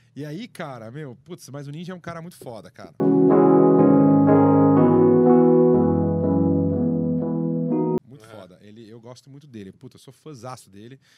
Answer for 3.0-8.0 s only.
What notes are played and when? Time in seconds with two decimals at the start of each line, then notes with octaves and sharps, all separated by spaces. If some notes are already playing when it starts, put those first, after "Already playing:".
Already playing: C#3 E3 G#3 C#4 F#4
3.29 C#3 E3 G#3 C#4 F#4
3.78 G#2 D#3 G#3 C#4
4.27 G#2 D#3 G#3 C#4
4.77 E3 B3 F#4
5.26 E3 B3 F#4
5.74 F#2 E3 G#3
6.23 F#2 E3 G#3
6.72 E3 G#3 B3
7.20 E3 G#3 B3
7.69 E3 A#3 D#4 F#4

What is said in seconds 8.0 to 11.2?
Muito foda. Ele, eu gosto muito dele. Puta, eu sou fãzaço dele.